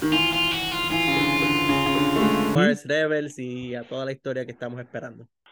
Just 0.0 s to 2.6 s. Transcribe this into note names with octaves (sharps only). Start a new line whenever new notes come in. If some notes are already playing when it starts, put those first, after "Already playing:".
D#3
E3 F4
F4
F#4
F4
E3 F4
C#3
D3
D3
C#3
C#3
D3
A3
G#3